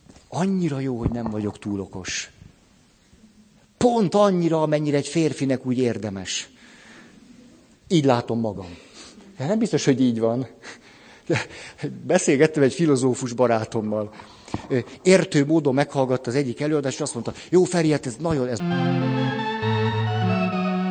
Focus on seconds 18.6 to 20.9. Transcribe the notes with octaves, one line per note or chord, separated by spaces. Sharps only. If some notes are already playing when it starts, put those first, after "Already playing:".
Already playing: F3
C3 G5
A3
G#5
A3
A5
A2 A#5
A#5
A2
F#5
F#3
E5
F#3 D#5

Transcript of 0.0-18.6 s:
annyira jó, hogy nem vagyok túl okos. Pont annyira, amennyire egy férfinek úgy érdemes. Így látom magam. De nem biztos, hogy így van. Beszélgettem egy filozófus barátommal. Értő módon meghallgatta az egyik előadást, és azt mondta, jó Feri, hát ez nagyon, ez